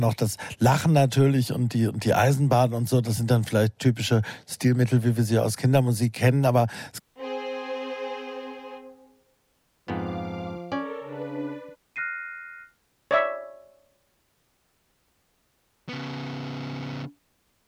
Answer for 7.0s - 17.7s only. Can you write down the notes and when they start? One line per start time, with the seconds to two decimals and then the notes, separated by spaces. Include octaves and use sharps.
7.19 C4 G#4 C5
9.88 F2 G#2 F3 B3 F5 D6
10.72 C#4 A4 A#4 D5
11.04 C#3 D4 B4
11.96 F6 F#6 A#6 C7 D#7
13.11 C#5 D5 E5
15.89 C#3 B3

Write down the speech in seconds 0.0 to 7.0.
noch das Lachen natürlich und die, und die Eisenbahn und so, das sind dann vielleicht typische Stilmittel, wie wir sie aus Kindermusik kennen, aber es